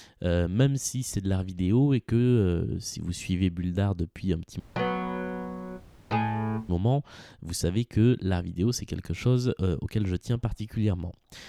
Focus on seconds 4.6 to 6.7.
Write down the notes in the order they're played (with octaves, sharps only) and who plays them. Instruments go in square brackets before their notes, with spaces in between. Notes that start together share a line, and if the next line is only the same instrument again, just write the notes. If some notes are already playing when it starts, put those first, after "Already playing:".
[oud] F#3 B3
A2 G#4